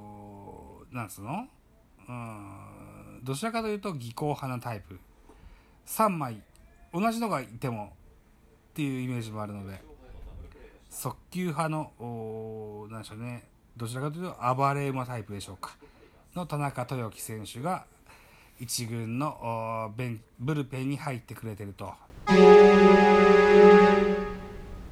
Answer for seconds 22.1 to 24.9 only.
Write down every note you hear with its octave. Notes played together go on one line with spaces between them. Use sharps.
F#3 G3 G#4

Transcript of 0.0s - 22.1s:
なんつの？うん、どちらかというと技巧派なタイプ。3枚、同じのがいてもっていうイメージもあるので、速球派の、おなんでしょうね。どちらかというと暴れ馬タイプでしょうか。の田中豊樹選手が一軍のベンブルペンに入ってくれてると